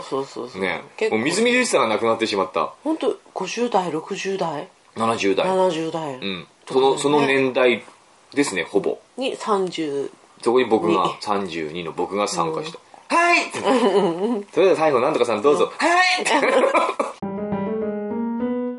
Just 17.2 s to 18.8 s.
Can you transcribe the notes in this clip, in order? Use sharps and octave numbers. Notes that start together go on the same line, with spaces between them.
G3
G#3
G3
A3
G#3
A#3
B3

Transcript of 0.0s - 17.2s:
そうそうそうね結構。もうみずみずしさがなくなってしまった。本当50代60代70代。70代、うん。その、その年代ですね、ほぼ。に30 そこに僕が、32の僕が参加した。はい！それでは最後、なんとかさんどうぞ。はい